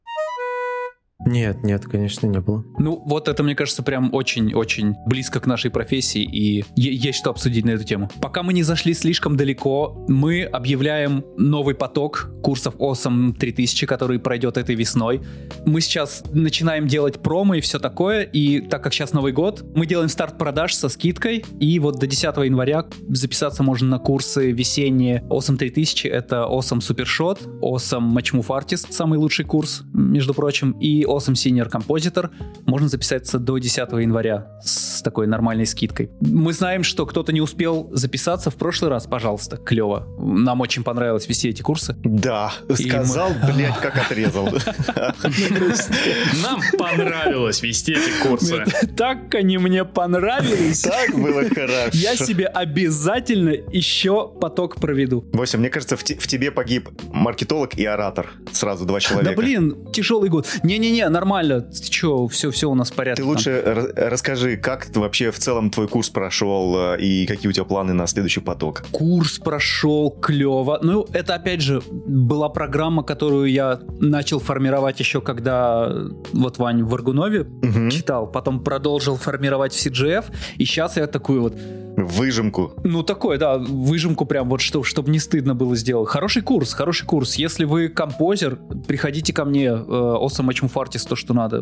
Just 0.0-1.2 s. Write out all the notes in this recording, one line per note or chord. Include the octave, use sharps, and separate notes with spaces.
A#5
D#5
B5
B4